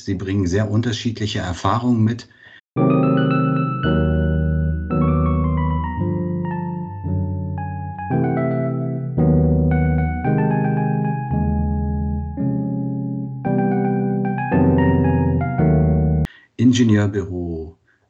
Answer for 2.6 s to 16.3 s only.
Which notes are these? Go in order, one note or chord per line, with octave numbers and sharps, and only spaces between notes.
C3 D#3 F#3 A3 C4 D6
D#6
E6
F#6
E6
E6
D#2 D#3 F#3 F#6
D#2 D#3 F#3 B3 E6
C#6
D6
C#6
C6
B5
B5
A#5
G2 D3 F3
A#5
A5
F#2 D3 F#3
G#5
G#5
C3 E3 A3 G5
F#5
E5
E5
D#2 D#3 F#3 B3
F#5
F#5
C3 D#3 G#3 G5
A5
G#5
G5
G#5
G#5
D#2 C#3 E3 G#3 G#5
C3 F3 G#3 C#4
C3 E3 G3 B3 G5
G5
F#5
G5
G5
G#5
F2 C3 D#3 F#3 B3 A5
A#5
G#5
F5
D#2 D#3 F#3 A3 F#5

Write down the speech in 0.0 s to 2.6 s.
Sie bringen sehr unterschiedliche Erfahrungen mit.